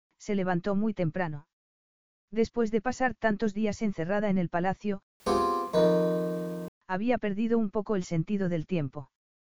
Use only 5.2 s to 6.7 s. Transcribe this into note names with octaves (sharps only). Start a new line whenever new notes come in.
B3 C4 F4 G4 G#4
F2 D#3 B4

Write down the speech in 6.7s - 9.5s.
había perdido un poco el sentido del tiempo.